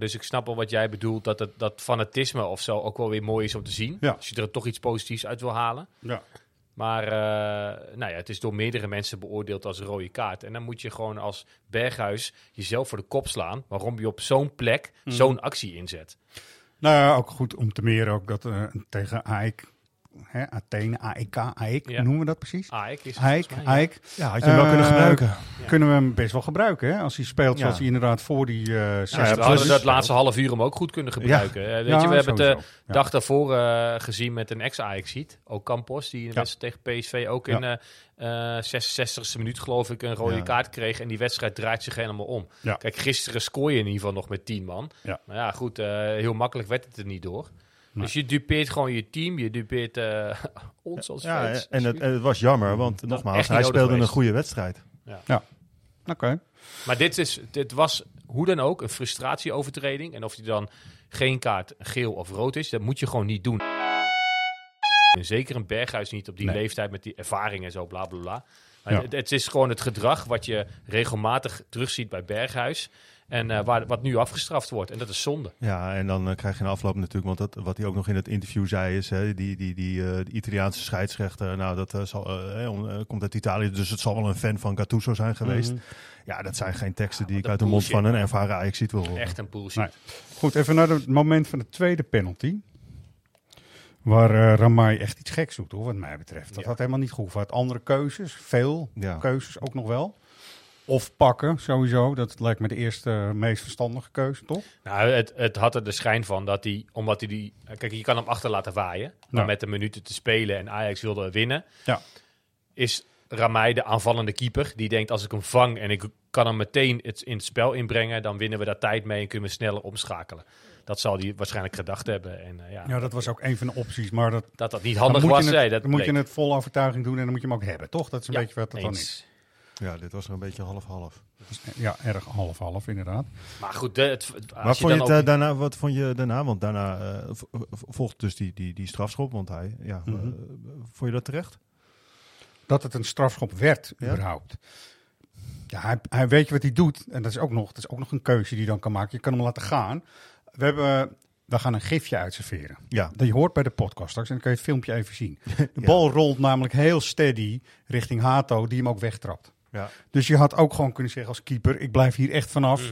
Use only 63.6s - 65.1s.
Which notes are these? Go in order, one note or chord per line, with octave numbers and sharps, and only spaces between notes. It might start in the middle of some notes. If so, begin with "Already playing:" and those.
Already playing: G#3 C#4 E4
F#5
G#5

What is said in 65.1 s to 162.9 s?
En zeker een Berghuis niet op die nee. leeftijd met die ervaring en zo, bla bla bla. Ja. Het, het, is gewoon het gedrag wat je regelmatig terugziet bij Berghuis. En uh, waar, wat nu afgestraft wordt. En dat is zonde. Ja, en dan uh, krijg je een afloop natuurlijk. Want dat, wat hij ook nog in het interview zei is... Hè, die, die, die, uh, die Italiaanse scheidsrechter... Nou, dat zal, komt uit Italië. Dus het zal wel een fan van Gattuso zijn geweest. Mm -hmm. Ja, dat zijn geen teksten ja, die ik uit de mond van een ervaren Ajax ziet wil horen. Echt een bullshit. Nee. Goed, even naar het moment van de tweede penalty. Waar uh, Ramai echt iets geks doet, hoor, wat mij betreft. Dat ja. had helemaal niet goed. Wat andere keuzes, veel ja. keuzes ook nog wel. Of pakken, sowieso. Dat lijkt me de eerste meest verstandige keuze, toch? Nou, het, het had er de schijn van dat hij, omdat hij die... Kijk, je kan hem achter laten waaien. Maar ja. met de minuten te spelen en Ajax wilde winnen... Ja. Is Ramai de aanvallende keeper. Die denkt, als ik hem vang en ik kan hem meteen het, in het spel inbrengen... dan winnen we daar tijd mee en kunnen we sneller omschakelen. Dat zal hij waarschijnlijk gedacht hebben. En, uh, ja, ja, dat was ook een van de opties. Maar dat, dat, dat niet handig was, het, nee, dat dan moet je het vol overtuiging doen en dan moet je hem ook hebben, toch? Dat is een ja, beetje wat het dan is. Ja, dit was er een beetje half-half. Ja, erg half-half inderdaad. Maar goed, de, het, maar vond je het, ook... daarna, wat vond je daarna? Want daarna uh, volgt dus die, die, die strafschop, want hij, ja, mm -hmm. uh, vond je dat terecht? Dat het een strafschop werd, ja? überhaupt. Ja, hij, hij weet je wat hij doet. En dat is, ook nog, dat is ook nog een keuze die hij dan kan maken. Je kan hem laten gaan. We hebben we gaan een gifje uitserveren. Ja. Dat je hoort bij de podcast straks en dan kan je het filmpje even zien. De ja. bal rolt namelijk heel steady richting Hato, die hem ook wegtrapt. Ja. Dus je had ook gewoon kunnen zeggen als keeper, ik blijf hier echt vanaf.